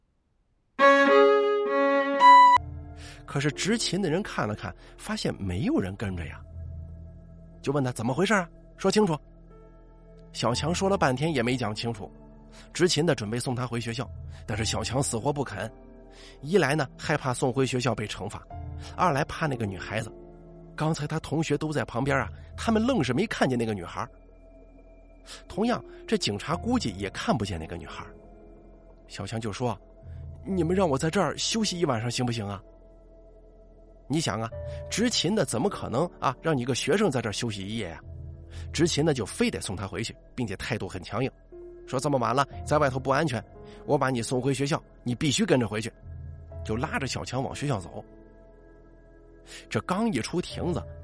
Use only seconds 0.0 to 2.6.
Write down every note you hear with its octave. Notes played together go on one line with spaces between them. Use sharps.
C#4 C#5
G#4
C#4
B5